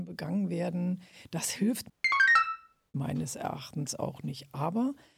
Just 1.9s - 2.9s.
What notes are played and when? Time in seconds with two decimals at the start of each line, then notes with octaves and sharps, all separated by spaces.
2.04 C7
2.12 C#6
2.20 G6
2.28 A#6
2.35 E6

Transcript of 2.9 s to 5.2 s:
meines Erachtens auch nicht. Aber